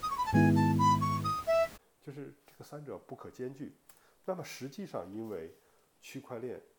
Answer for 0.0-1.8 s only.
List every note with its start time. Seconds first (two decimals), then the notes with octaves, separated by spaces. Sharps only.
0.02 D#6
0.10 C#6
0.17 B5
0.25 A5
0.33 G#2 D#3 G#3 B3 E4 G#5
0.55 A5
0.78 B5
1.01 C#6
1.24 D#6
1.47 E5